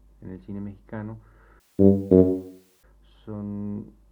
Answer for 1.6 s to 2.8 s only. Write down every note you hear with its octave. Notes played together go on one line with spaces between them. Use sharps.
G2
F#2